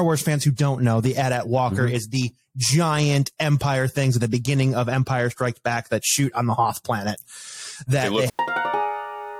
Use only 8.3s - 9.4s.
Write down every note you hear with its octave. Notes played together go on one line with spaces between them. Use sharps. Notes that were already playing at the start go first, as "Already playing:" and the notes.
A#5
F5
F#5
D5
G#4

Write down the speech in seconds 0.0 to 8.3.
Wars fans who don't know, the AT-AT Walker Mm-hmm. is the giant Empire things at the beginning of Empire Strikes Back that shoot on the Hoth planet that They they, look have